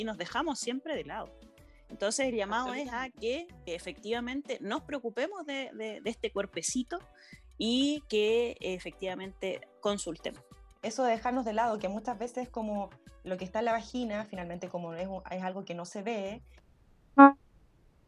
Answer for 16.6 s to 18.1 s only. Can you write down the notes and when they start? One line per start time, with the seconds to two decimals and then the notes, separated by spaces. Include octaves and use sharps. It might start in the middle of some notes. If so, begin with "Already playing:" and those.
17.18 C#4